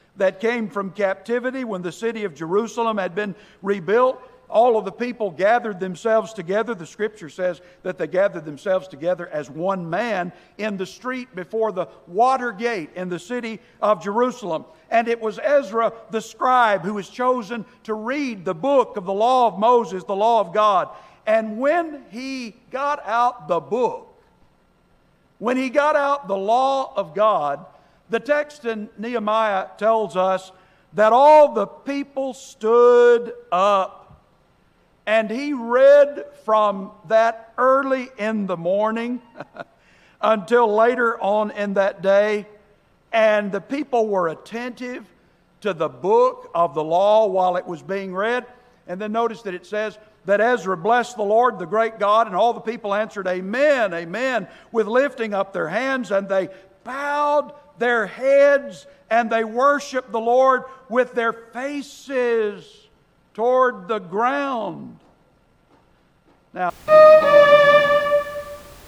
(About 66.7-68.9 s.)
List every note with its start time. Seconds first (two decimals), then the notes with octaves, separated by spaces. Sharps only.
66.89 D#5
67.24 D5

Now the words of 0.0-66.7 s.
that came from captivity when the city of Jerusalem had been rebuilt, all of the people gathered themselves together. The scripture says that they gathered themselves together as one man in the street before the water gate in the city of Jerusalem. And it was Ezra the scribe who was chosen to read the book of the law of Moses, the law of God. And when he got out the book, when he got out the law of God, the text in Nehemiah tells us that all the people stood up. And he read from that early in the morning until later on in that day. And the people were attentive to the book of the law while it was being read. And then notice that it says, that Ezra blessed the Lord, the great God, and all the people answered, Amen, Amen, with lifting up their hands, and they bowed their heads and they worshiped the Lord with their faces toward the ground. Now,